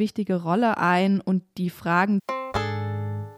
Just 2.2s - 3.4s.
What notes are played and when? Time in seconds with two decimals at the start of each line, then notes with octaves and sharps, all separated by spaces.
2.29 C4
2.54 G#2 D#3 D4 G#4 A4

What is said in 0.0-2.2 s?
wichtige Rolle ein und die Fragen,